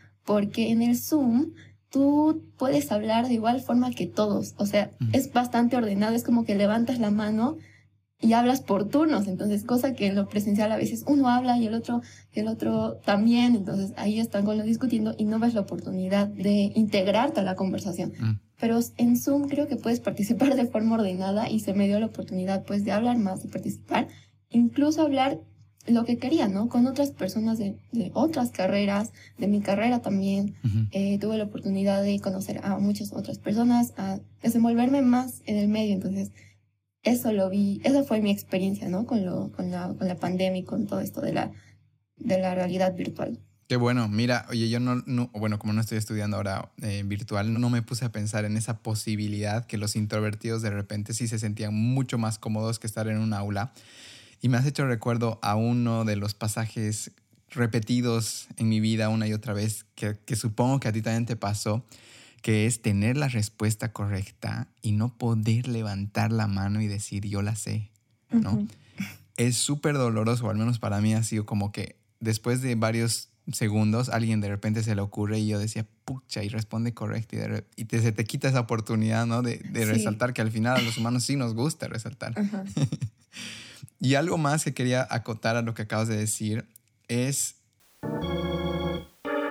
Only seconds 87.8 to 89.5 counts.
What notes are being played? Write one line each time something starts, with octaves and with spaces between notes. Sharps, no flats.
B2 D#3 A3 D4
D#2 E3 F3 C#4 C#6
C#4 D4 G#4 A#4 D5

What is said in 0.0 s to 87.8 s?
porque en el Zoom tú puedes hablar de igual forma que todos. O sea, es bastante ordenado, es como que levantas la mano y hablas por turnos, entonces cosa que en lo presencial a veces uno habla y el otro el otro también, entonces ahí están con lo discutiendo y no ves la oportunidad de integrarte a la conversación. Mm. Pero en Zoom creo que puedes participar de forma ordenada y se me dio la oportunidad pues de hablar más y participar, incluso hablar lo que quería, ¿no? Con otras personas de, de otras carreras, de mi carrera también. eh, tuve la oportunidad de conocer a muchas otras personas, a desenvolverme más en el medio, entonces eso lo vi, esa fue mi experiencia, ¿no? Con, lo, con, la, con la pandemia y con todo esto de la, de la realidad virtual. Qué bueno, mira, oye, yo no, no bueno, como no estoy estudiando ahora eh, virtual, no me puse a pensar en esa posibilidad que los introvertidos de repente sí se sentían mucho más cómodos que estar en un aula. Y me has hecho recuerdo a uno de los pasajes repetidos en mi vida una y otra vez, que, que supongo que a ti también te pasó, que es tener la respuesta correcta y no poder levantar la mano y decir yo la sé, ¿no? Es súper doloroso, al menos para mí ha sido como que después de varios segundos alguien de repente se le ocurre y yo decía, pucha, y responde correcto y, te, se te quita esa oportunidad, ¿no? De, resaltar que al final a los humanos sí nos gusta resaltar. y algo más que quería acotar a lo que acabas de decir es